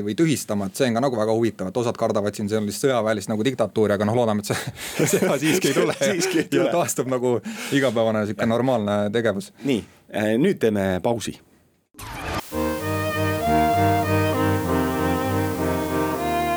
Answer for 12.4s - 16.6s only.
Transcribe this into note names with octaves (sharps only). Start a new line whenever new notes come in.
D#2 D#3 C5
G2 D#3 D#5
G2 D#3
D#2 D#3 F5
G2 D#3
G2 D#3 D#5
G2 D#3 C4
F2 C3 D#3 C4
F2 D#3
G2 D#3
F2 C3 D#3 D#4
F2 C3 D#3
D#2 D#3 F4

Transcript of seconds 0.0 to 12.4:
või tühistama, et see on ka nagu väga huvitav, et osad kardavad siin sellist sõjaväelist nagu diktatuuri, aga noh, loodame, et see, seda siiski ei tule siiski ei tule. ja taastub nagu igapäevane sihuke normaalne tegevus. nii, äh, nüüd teeme pausi.